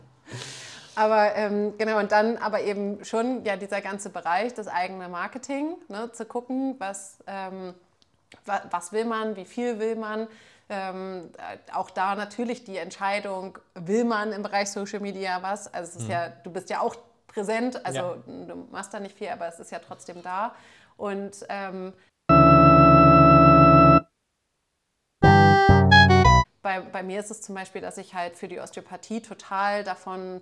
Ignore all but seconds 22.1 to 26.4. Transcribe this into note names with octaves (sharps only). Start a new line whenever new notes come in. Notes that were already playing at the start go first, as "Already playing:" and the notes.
D2 C#3 E3 E5 E6
G2 D3 E3 G4
F#2 C3
G#5
F#4
B1 B5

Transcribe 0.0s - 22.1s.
Aber ähm, genau, und dann aber eben schon ja dieser ganze Bereich, das eigene Marketing, ne, zu gucken, was, ähm, wa was will man, wie viel will man. Ähm, auch da natürlich die Entscheidung, will man im Bereich Social Media was? Also es ist mhm. ja, du bist ja auch präsent, also ja. du machst da nicht viel, aber es ist ja trotzdem da. Und ähm,